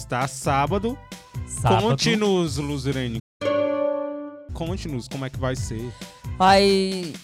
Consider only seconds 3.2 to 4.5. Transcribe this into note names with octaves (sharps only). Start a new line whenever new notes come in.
D4 C#5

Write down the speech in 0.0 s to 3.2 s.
tá sábado. Sábado. Conte-nos, Luzirene,